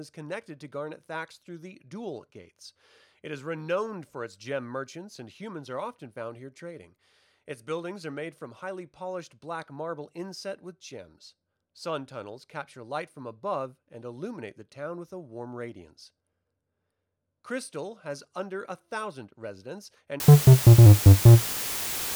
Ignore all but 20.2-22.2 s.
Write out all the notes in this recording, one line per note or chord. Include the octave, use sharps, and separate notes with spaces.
D3
C3
A#2
A#2
G#2
G2
A#2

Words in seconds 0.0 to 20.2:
is connected to Garnet Thax through the dual gates. It is renowned for its gem merchants, and humans are often found here trading. Its buildings are made from highly polished black marble inset with gems. Sun tunnels capture light from above and illuminate the town with a warm radiance. Crystal has under a thousand residents and